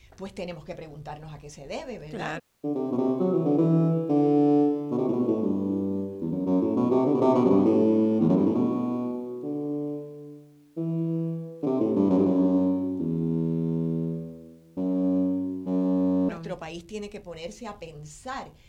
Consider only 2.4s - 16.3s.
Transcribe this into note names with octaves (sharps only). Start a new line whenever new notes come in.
D3
C3
B2
C3
F#3
E3
D3
E3
D3
B2
C3
A2
B2
A2
G2
E2
F#2
F#2
A2
B2
C3
D3
B2
C3
B2
F#2
G2
A2
E2
F#2
G2
A2
B2
D3
E3
D3
C3
A2
G2
F#2
G2
F#2
E2
F#2
F#2